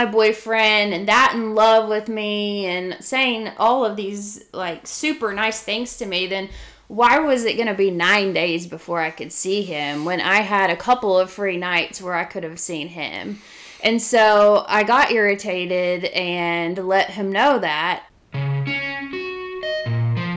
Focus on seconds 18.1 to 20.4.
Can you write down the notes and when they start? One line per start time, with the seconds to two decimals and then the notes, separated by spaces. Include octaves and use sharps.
18.34 C#3
18.67 C#4
19.13 F#4
19.63 D#5
19.86 A#2
20.17 F3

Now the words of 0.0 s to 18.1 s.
boyfriend and that in love with me and saying all of these like super nice things to me, then why was it going to be nine days before I could see him when I had a couple of free nights where I could have seen him? And so I got irritated and let him know that.